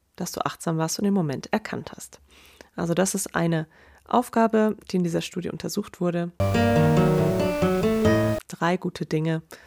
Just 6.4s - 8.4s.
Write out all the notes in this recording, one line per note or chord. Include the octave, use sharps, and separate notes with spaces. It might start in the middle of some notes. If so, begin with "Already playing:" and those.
Already playing: G2 D5
A#3
D#3
F#3
A2
D4
F#3
A3
A2 D#5